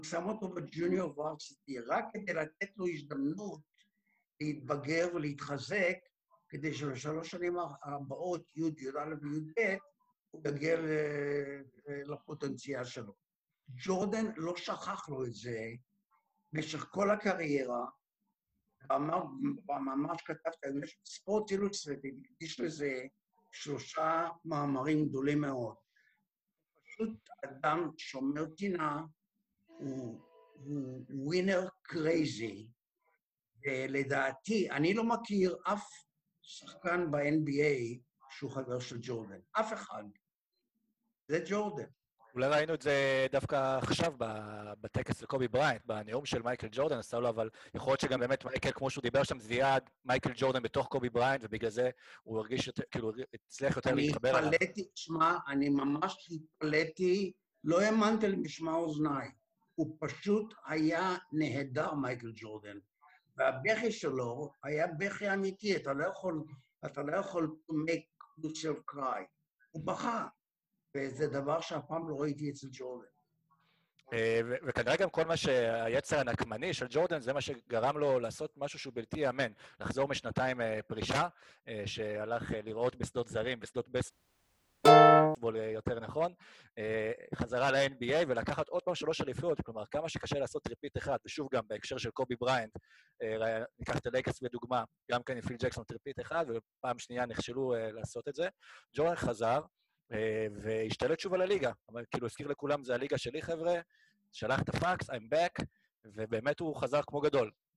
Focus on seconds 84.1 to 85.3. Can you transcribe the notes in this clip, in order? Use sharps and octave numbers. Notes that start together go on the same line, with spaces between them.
D#3 A4 F5